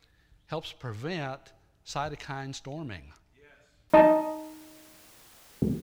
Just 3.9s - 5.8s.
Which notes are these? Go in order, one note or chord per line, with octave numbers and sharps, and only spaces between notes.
D#4 D#5 A5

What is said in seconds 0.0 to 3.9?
helps prevent cytokine storming